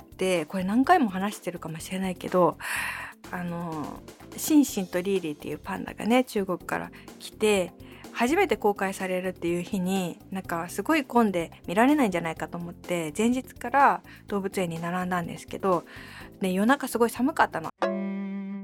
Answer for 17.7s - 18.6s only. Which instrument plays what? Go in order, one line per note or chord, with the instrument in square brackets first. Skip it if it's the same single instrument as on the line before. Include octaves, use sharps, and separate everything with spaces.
[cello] G3 [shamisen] F4 C#5 E5